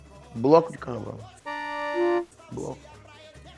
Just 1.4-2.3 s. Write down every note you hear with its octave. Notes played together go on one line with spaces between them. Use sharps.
D4 D5 A#5
F4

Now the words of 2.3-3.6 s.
bloco.